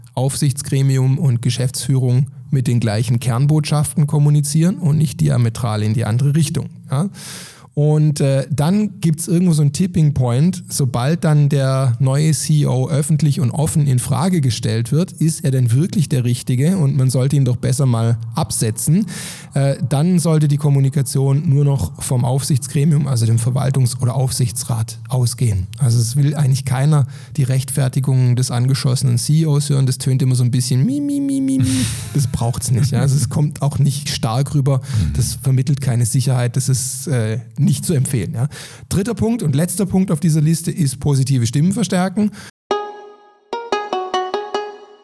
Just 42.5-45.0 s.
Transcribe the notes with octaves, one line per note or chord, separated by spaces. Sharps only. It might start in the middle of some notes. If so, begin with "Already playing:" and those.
G#4
A#4
G#4
F#4
F#4
G#4
G#4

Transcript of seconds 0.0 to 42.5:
Aufsichtsgremium und Geschäftsführung mit den gleichen Kernbotschaften kommunizieren und nicht diametral in die andere Richtung. Ja? Und äh, dann gibt's irgendwo so einen Tipping Point, sobald dann der neue CEO öffentlich und offen in Frage gestellt wird, ist er denn wirklich der Richtige und man sollte ihn doch besser mal absetzen. Äh, dann sollte die Kommunikation nur noch vom Aufsichtsgremium, also dem Verwaltungs- oder Aufsichtsrat, ausgehen. Also es will eigentlich keiner die Rechtfertigung des angeschossenen CEOs hören. Das tönt immer so ein bisschen mi, mi, mi, mi, mi. Das braucht's nicht. Ja? Also es kommt auch nicht stark rüber. Das vermittelt keine Sicherheit. Das ist äh, nicht zu empfehlen. Ja. Dritter Punkt und letzter Punkt auf dieser Liste ist positive Stimmen verstärken,